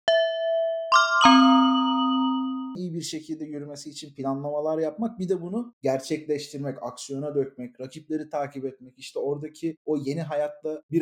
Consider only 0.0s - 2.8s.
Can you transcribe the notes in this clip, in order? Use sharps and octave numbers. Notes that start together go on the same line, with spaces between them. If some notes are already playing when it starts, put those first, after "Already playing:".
E5
C6 D6 F6
C4 A#5 D#6 F#7